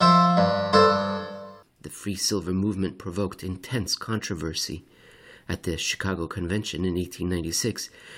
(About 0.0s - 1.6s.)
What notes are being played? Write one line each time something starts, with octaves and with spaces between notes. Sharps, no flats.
F3 C5 E5
G2
G2 A4 C5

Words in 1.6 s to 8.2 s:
the free silver movement provoked intense controversy. At the Chicago Convention in 1896,